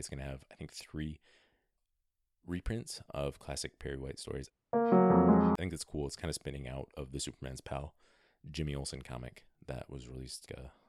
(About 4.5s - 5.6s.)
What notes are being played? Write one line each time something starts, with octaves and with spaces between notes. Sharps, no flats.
A#3
F#3
F2
G#3